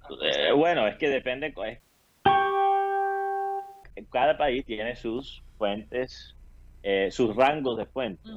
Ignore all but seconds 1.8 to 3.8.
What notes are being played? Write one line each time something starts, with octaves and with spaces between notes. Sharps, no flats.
G4 G5 C#6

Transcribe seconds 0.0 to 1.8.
Eh, bueno, es que depende,